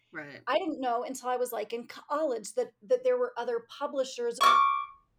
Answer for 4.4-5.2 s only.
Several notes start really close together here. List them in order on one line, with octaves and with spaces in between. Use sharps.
C#6 F6 D6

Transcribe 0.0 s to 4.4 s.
Right. I didn't know until I was like in college that that there were other publishers